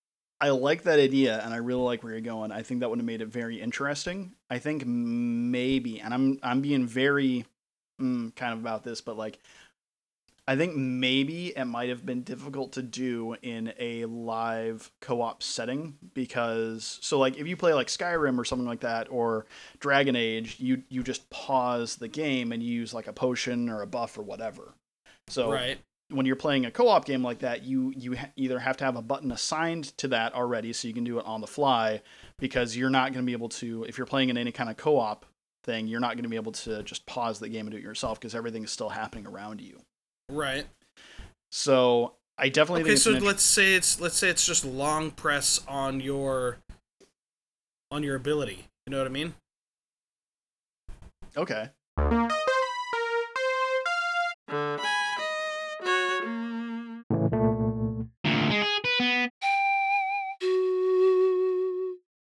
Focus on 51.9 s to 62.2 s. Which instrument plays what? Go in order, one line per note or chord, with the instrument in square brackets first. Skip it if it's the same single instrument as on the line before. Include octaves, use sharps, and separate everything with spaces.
[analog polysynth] D2
A#3
D#5
C5
B5
A#4
C5
F5
[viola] D3
G#5 B5
D#5
F#4 C#5
A#3
[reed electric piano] A2 C#3 E3
C2 A#2 A3
[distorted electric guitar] D2 A#2
G#3
G#4
B4
B3
[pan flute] G5
F#4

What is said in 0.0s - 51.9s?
I like that idea and I really like where you're going. I think that would have made it very interesting. I think maybe, and I'm I'm being very mm, kind of about this, but like I think maybe it might have been difficult to do in a live co-op setting because so like if you play like Skyrim or something like that or Dragon Age, you you just pause the game and you use like a potion or a buff or whatever. So right. when you're playing a co-op game like that, you you ha- either have to have a button assigned to that already, so you can do it on the fly, because you're not going to be able to if you're playing in any kind of co-op thing, you're not going to be able to just pause the game and do it yourself because everything is still happening around you. Right. So I definitely Okay, think so an int- let's say it's let's say it's just long press on your on your ability. You know what I mean? okay.